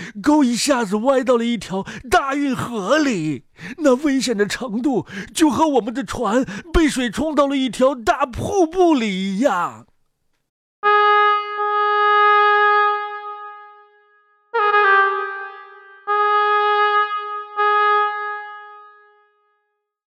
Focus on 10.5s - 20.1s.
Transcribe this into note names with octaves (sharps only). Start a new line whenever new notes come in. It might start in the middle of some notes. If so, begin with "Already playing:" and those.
G#4
G#4
A#4
G#4
G#4
G4
G#4
G#4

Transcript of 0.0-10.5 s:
沟一下子歪到了一条大运河里，那危险的程度就和我们的船被水冲到了一条大瀑布里一样。